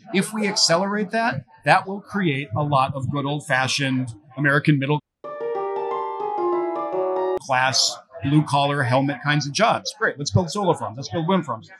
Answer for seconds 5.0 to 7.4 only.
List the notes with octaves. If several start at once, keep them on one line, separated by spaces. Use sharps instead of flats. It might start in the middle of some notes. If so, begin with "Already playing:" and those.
D5
A#4
G4
A5
C6
G#4
F4
E4
D5
F#3
A#5